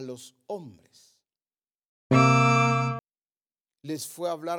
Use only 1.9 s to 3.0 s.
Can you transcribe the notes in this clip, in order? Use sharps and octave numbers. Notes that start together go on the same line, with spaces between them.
C3 A#3 D6 E6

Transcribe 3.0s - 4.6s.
Les fue a hablar